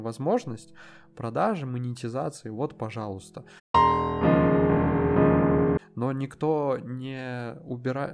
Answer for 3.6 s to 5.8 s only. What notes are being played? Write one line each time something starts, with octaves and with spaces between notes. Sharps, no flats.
E1 A#5 C6
D#2 C#3 F3 G#3
E1
D#2 C#3 F3 G#3